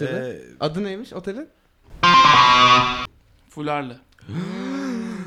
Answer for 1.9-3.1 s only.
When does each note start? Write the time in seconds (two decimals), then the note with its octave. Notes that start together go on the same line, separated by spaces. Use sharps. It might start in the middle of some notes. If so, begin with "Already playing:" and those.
2.03 F3
2.14 C4
2.24 D3
2.34 B2